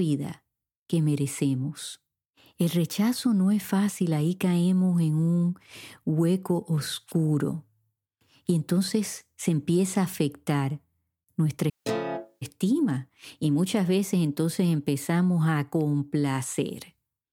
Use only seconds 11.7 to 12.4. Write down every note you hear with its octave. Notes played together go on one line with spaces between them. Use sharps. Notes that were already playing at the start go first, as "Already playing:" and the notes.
C#3 F3 A3 C#4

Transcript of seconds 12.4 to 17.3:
estima y muchas veces entonces empezamos a complacer